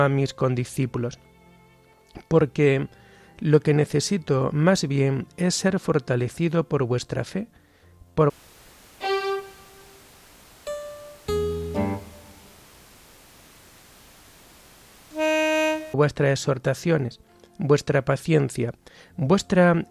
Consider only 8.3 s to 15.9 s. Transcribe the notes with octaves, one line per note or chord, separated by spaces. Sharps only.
G4
D5
E2 A#3 C4 G#4
G2 A3 D4
D#4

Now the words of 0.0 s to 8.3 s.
a mis condiscípulos, porque lo que necesito más bien es ser fortalecido por vuestra fe, por